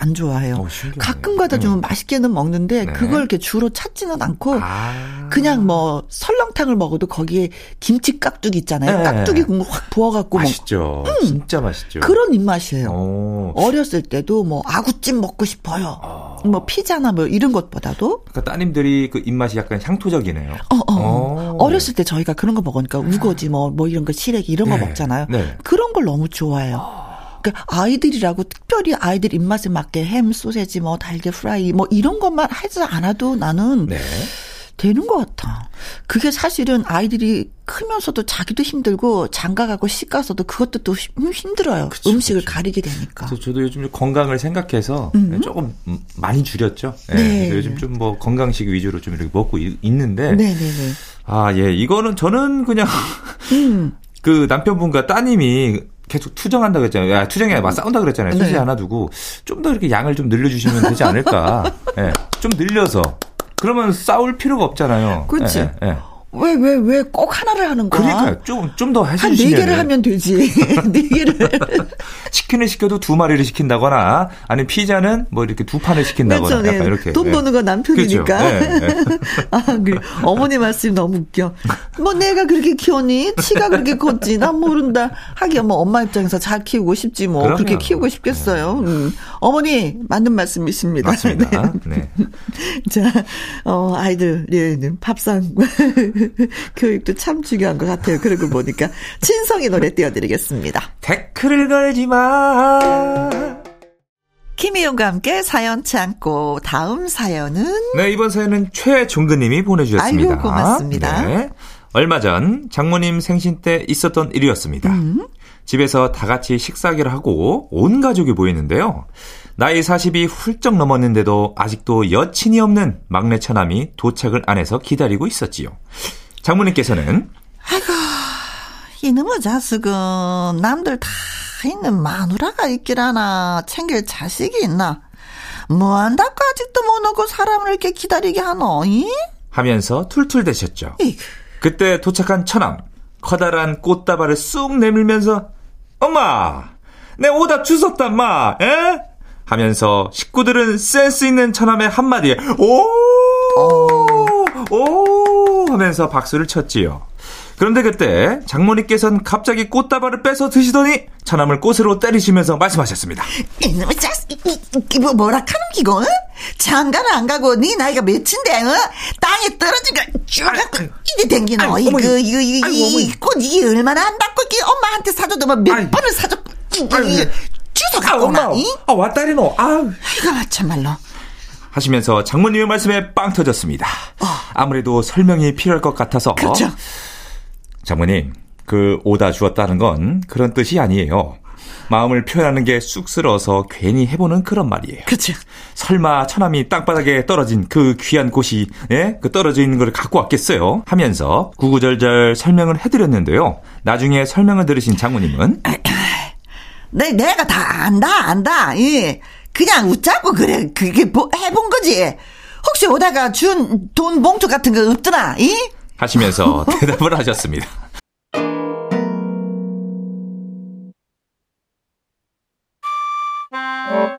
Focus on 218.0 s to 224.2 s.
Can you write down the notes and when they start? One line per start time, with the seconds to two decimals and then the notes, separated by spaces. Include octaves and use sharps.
218.34 E3 G#3 A#3 D4 B4 D#5
218.91 F#3 A3 B3 A#4
222.84 D6
223.53 C4 C6
223.87 G3 A3 C#5